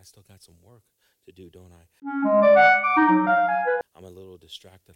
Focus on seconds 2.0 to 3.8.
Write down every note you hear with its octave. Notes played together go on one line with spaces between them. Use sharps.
C#4
G#3
D5
F#5
D6
D#4
F#3
F5
G#5
B4